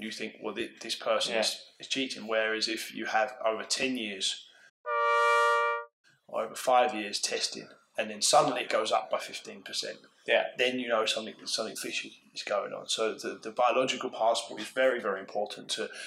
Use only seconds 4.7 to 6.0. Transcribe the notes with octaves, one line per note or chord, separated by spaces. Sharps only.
A#4 D5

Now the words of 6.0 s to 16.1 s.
or over five years testing and then suddenly it goes up by 15%, yeah then you know something something fishy is going on. So the, the biological passport is very very important to